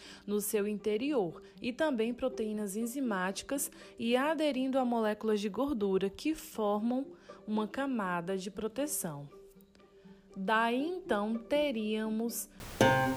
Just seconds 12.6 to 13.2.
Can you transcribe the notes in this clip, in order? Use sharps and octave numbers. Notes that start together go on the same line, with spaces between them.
C3